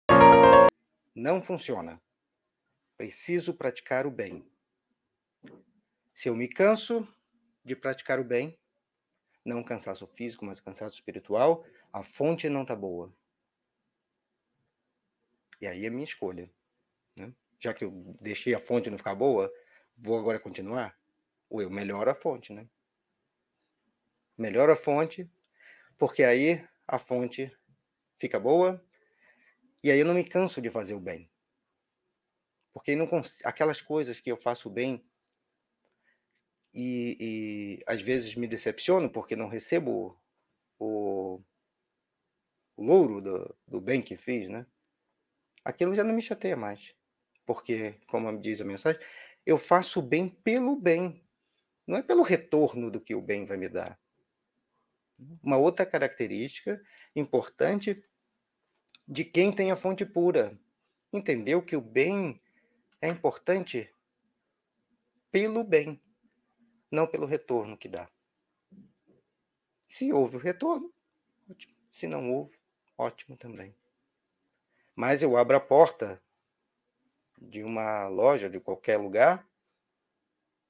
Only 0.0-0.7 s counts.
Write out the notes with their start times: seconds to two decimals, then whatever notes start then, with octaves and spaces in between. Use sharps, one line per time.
0.09 A#2 F3 A#3 C#4 C#5
0.21 A#4
0.32 A#4
0.43 C5
0.53 C#5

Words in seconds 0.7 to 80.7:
não funciona. Preciso praticar o bem. Se eu me canso de praticar o bem, não cansaço físico, mas cansaço espiritual, a fonte não está boa. E aí é minha escolha. Né? já que eu deixei a fonte não ficar boa, vou agora continuar? Ou eu melhoro a fonte, né? Melhoro a fonte, porque aí a fonte fica boa e aí eu não me canso de fazer o bem. Porque não aquelas coisas que eu faço bem e, e às vezes me decepciono porque não recebo o, o louro do, do bem que fiz, né? Aquilo já não me chateia mais porque, como diz a mensagem, eu faço o bem pelo bem, não é pelo retorno do que o bem vai me dar. Uma outra característica importante de quem tem a fonte pura. Entendeu que o bem é importante pelo bem, não pelo retorno que dá. Se houve o retorno, ótimo. Se não houve, ótimo também. Mas eu abro a porta de uma loja, de qualquer lugar.